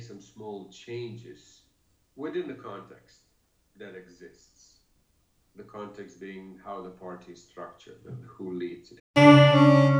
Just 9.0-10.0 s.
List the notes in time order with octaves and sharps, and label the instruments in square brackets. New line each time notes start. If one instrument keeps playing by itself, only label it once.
[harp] C#3 [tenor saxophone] D4
[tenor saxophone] C#4